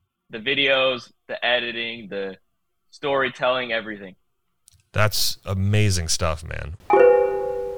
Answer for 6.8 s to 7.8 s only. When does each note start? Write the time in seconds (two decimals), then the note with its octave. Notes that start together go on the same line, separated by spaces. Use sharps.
6.90 G#5
6.93 G4
6.96 C5
7.00 B4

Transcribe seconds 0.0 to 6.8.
The videos, the editing, the storytelling, everything. That's amazing stuff, man.